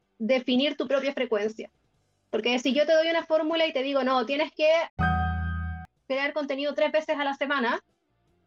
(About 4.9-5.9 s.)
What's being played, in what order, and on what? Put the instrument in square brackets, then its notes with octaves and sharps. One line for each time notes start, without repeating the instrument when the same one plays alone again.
[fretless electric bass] E2 E3 G3 [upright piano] F#5 D#6 G6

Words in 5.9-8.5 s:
crear contenido tres veces a la semana,